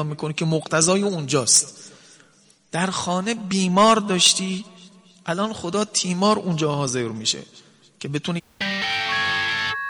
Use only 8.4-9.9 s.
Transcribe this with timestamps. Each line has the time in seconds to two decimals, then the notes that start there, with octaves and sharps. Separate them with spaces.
8.62 G3 G6 A#6
8.83 A4 G5
9.09 C#6 G#6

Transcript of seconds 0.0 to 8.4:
می‌کنه که مقتضای اونجاست. در خانه بیمار داشتی الان خدا تیمار اونجا حاضر میشه. که بتونه